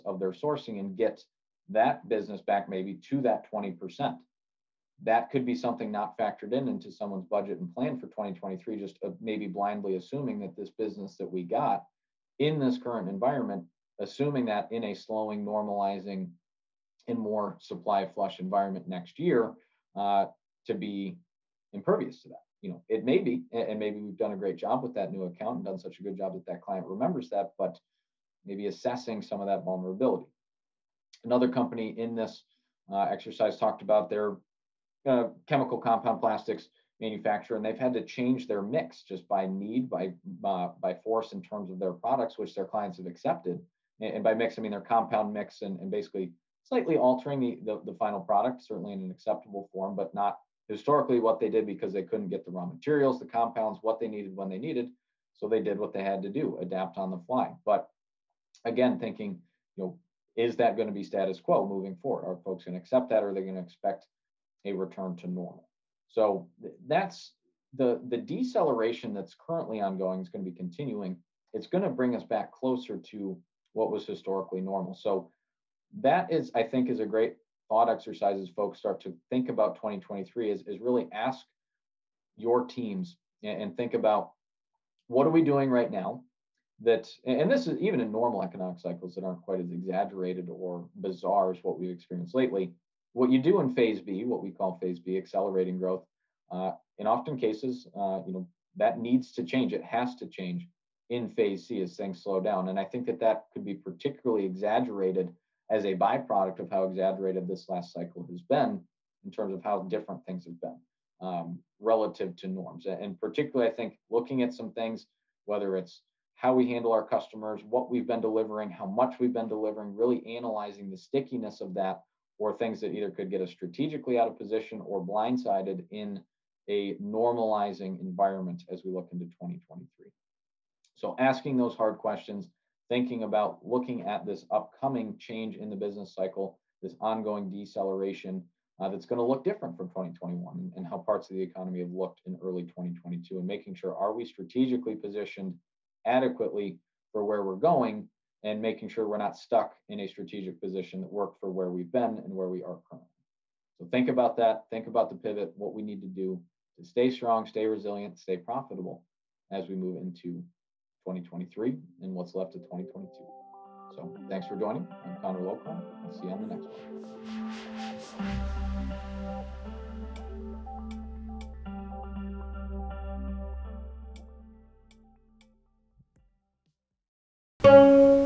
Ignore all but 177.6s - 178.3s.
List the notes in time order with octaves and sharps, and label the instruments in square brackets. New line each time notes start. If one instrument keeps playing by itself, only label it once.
[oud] C#4